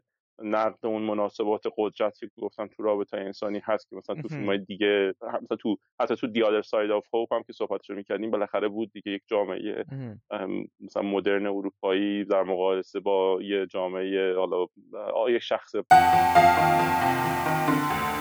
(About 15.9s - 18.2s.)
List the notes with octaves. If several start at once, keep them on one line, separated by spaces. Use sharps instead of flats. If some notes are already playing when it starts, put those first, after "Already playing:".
F2 F#5
F2
F2 F5
D#3
F2
C3
F2
D#3
D3
D2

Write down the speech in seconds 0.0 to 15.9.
نقد اون مناسبات قدرت که گفتم تو رابطه انسانی هست که مثلا تو فیلم های دیگه مثلا تو حتی تو The Other Side of Hope هم که صحبتش رو می‌کردیم بالاخره بود دیگه یک جامعه مثلا مدرن اروپایی در مقایسه با یه جامعه حالا یک شخص